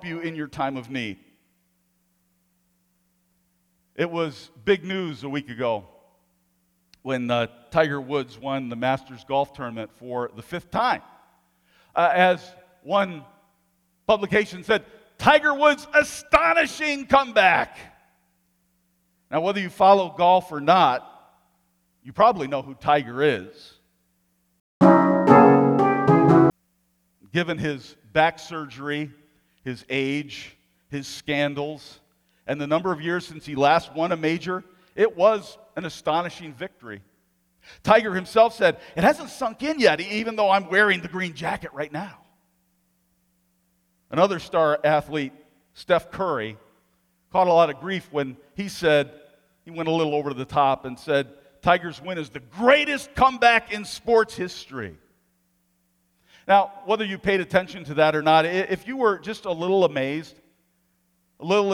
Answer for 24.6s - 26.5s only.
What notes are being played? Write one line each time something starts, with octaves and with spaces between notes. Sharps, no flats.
F#3 C#4 D#4 E4
C#3 A#3 B3 C#4 G#4 A4
G4
C#3 E3 G#4
E3 E4 F#4